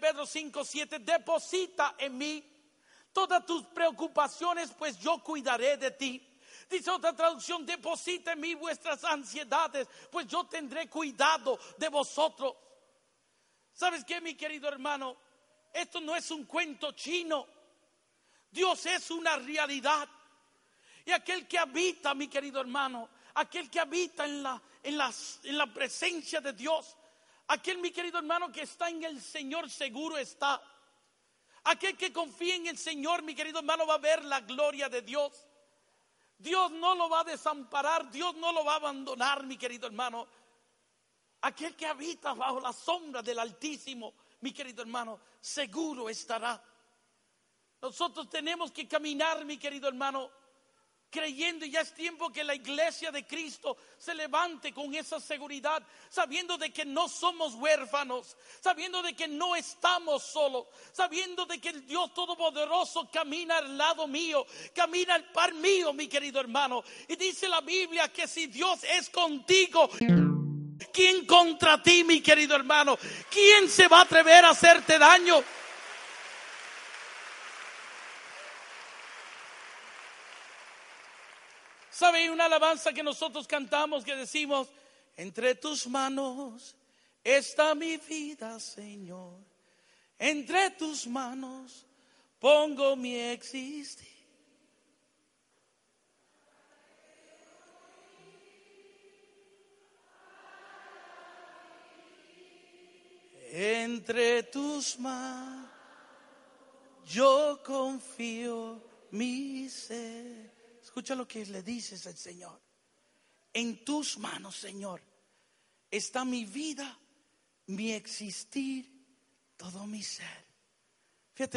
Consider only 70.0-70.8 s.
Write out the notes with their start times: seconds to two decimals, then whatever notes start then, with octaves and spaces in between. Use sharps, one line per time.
70.01 A#3
70.09 F3
70.16 D3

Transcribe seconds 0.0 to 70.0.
Pedro 5, 7, deposita en mí todas tus preocupaciones, pues yo cuidaré de ti. Dice otra traducción, deposita en mí vuestras ansiedades, pues yo tendré cuidado de vosotros. ¿Sabes qué, mi querido hermano? Esto no es un cuento chino. Dios es una realidad. Y aquel que habita, mi querido hermano, aquel que habita en la, en, en la presencia de Dios, aquel mi querido hermano que está en el Señor seguro está. Aquel que confía en el Señor, mi querido hermano, va a ver la gloria de Dios. Dios no lo va a desamparar, Dios no lo va a abandonar, mi querido hermano. Aquel que habita bajo la sombra del Altísimo, mi querido hermano, seguro estará. Nosotros tenemos que caminar, mi querido hermano, creyendo y ya es tiempo que la iglesia de Cristo se levante con esa seguridad, sabiendo de que no somos huérfanos, sabiendo de que no estamos solos, sabiendo de que el Dios Todopoderoso camina al lado mío, camina al par mío, mi querido hermano. Y dice la Biblia que si Dios es contigo,